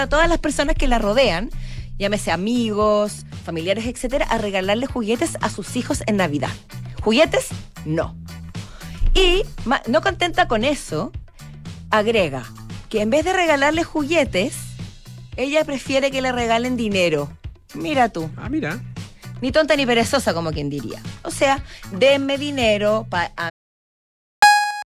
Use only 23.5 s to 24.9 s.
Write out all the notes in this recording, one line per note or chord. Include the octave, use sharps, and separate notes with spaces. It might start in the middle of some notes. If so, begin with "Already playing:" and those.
G#5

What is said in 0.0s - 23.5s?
a todas las personas que la rodean, llámese amigos, familiares, etcétera, a regalarle juguetes a sus hijos en Navidad. ¿Juguetes? No. Y no contenta con eso, agrega que en vez de regalarle juguetes, ella prefiere que le regalen dinero. Mira tú. Ah, mira. Ni tonta ni perezosa, como quien diría. O sea, denme dinero pa- a